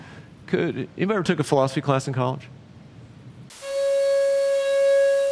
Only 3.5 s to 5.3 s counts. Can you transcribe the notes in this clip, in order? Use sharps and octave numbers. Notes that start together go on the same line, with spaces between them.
C#5
C#5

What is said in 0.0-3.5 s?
could anybody ever took a philosophy class in college?